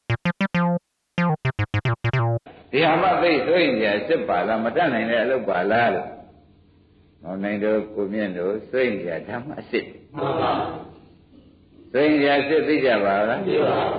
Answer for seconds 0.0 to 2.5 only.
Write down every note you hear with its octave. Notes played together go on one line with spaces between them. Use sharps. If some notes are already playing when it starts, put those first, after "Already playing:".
A#2
F3
G3
F3
F3
D#3
C3
G#2
G#2
C3
A#2
A#2
C3
A#2